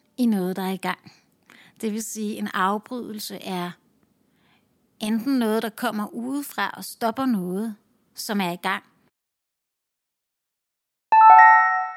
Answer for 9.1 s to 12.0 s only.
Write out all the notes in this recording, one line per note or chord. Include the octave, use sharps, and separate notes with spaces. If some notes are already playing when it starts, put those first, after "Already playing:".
A5
E6
F#5
A#6